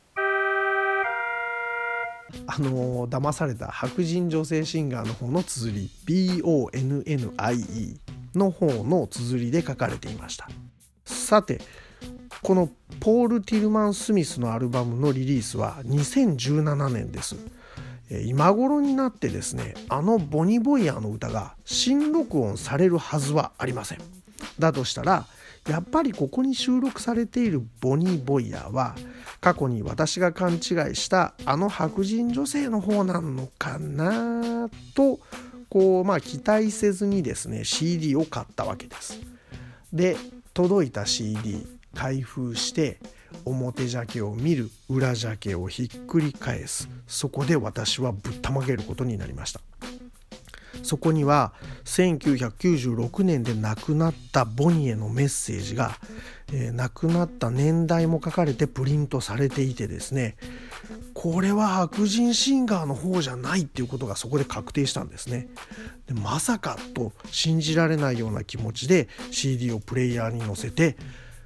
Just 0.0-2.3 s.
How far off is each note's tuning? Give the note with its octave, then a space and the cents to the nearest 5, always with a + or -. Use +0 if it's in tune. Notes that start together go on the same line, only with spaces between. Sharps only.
G4 +0 D#5 +35 G5 -20
A#4 +35 F5 +0